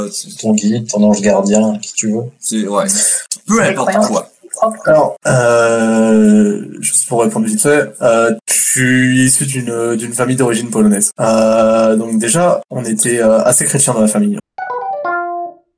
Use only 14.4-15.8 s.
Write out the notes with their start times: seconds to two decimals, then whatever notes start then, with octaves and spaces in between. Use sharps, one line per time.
14.58 F#5
14.70 B4
14.81 G5
14.93 D5
15.05 F4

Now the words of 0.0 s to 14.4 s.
Tu- Ton guide, ton ange gardien, qui tu veux. C'est ouais. Peu importe quoi. Alors, euh, juste pour répondre vite fait, euh, je suis issu d'une d'une famille d'origine polonaise. Euh, donc déjà, on était euh, assez chrétiens dans la famille.